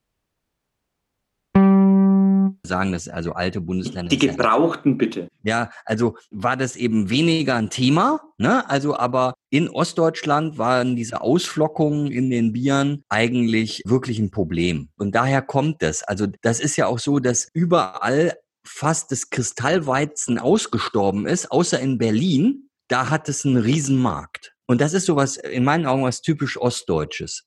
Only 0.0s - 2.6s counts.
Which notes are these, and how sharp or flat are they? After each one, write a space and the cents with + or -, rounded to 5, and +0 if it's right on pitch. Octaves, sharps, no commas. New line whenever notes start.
G3 -20